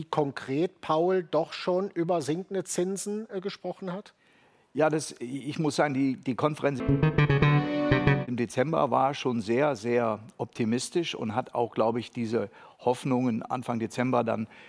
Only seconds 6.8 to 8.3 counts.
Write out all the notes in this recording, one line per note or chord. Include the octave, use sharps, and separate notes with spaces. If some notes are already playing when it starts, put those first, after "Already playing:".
Already playing: E3 A3 C4
C#3
D#3
D3
C#3 F#3 B3 D4 F#4
D3
C3
C#3